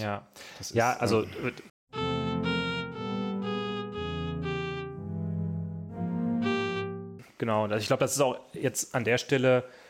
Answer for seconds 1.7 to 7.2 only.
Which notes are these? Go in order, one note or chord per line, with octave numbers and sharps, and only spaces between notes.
E2 C3 F3 A3 C4 A4
A#4
A#2 G3 B3 A4
G#4
E2 C#3 E3 G#4
G4
G2 E3 G#3
G#2 F3 A#3
G4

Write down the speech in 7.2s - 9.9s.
genau. Also Ich glaube, das ist auch jetzt an der Stelle